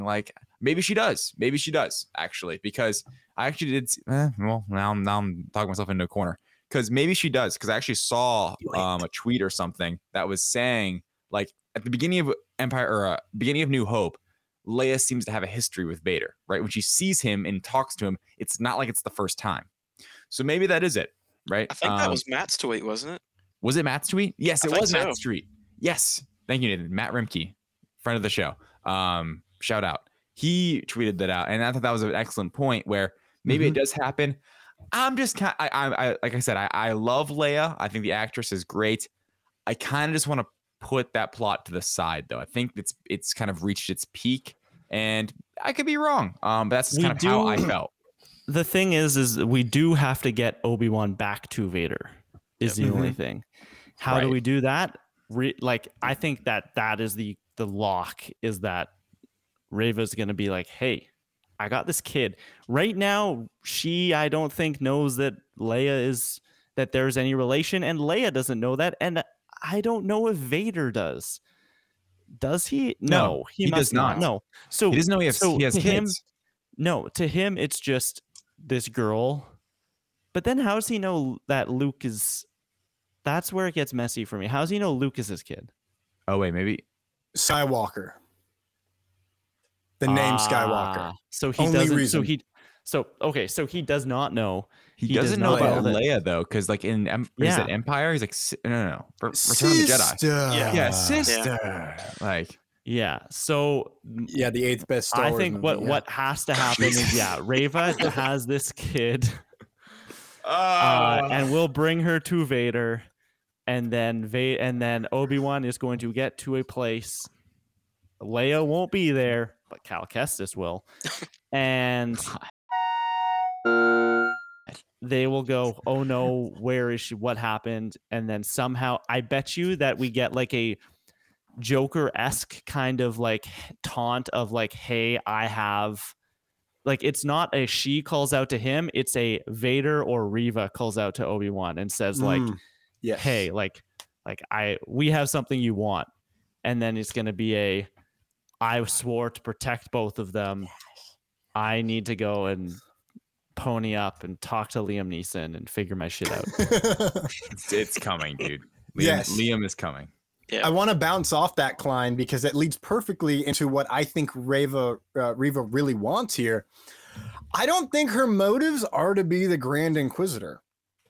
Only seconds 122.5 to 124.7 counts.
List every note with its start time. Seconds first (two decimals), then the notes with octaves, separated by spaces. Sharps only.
122.71 F#5 A#5
123.65 A#2 F#5 F6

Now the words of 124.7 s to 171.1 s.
they will go, "Oh no, where is she? What happened?" And then somehow, I bet you that we get like a Joker esque kind of like taunt of like, "Hey, I have." Like it's not a she calls out to him; it's a Vader or Reva calls out to Obi Wan and says like, Mm, yes. hey like like i we have something you want and then it's going to be a i swore to protect both of them i need to go and pony up and talk to liam neeson and figure my shit out it's, it's coming, dude. Liam, Yes. Liam is coming. Yeah. I want to bounce off that Klein because it leads perfectly into what I think Reva uh, Reva really wants here. I don't think her motives are to be the Grand Inquisitor.